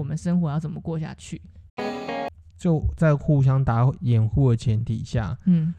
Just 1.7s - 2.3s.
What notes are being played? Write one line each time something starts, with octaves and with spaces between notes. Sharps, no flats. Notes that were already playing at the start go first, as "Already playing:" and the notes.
E2 C#3 G3 G#3 B3
A#3 C#4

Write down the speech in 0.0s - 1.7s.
我们生活要怎么过下去。